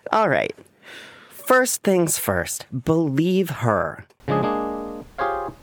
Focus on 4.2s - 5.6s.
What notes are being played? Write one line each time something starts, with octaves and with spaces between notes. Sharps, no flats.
C#3 F3 G#3 D4 G#4
G#3 A#3 D4 G#4
F4 G4 G#4 C5 C#5 F5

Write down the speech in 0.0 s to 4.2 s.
All right. First things first, believe her.